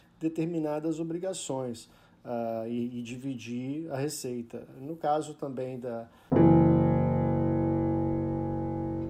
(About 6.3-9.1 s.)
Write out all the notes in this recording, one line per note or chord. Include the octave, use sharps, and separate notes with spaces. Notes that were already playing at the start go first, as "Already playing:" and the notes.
F#1 E3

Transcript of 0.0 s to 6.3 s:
determinadas obrigações uh, e, e dividir a receita. No caso também da